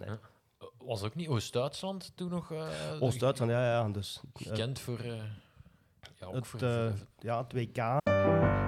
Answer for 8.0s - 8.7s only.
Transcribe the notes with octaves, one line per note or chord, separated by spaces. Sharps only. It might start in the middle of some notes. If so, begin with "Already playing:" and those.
G2 D5
E3 G3
G1